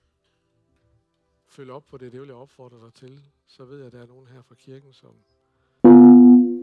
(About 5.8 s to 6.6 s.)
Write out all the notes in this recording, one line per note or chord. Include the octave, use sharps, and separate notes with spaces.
B3 F4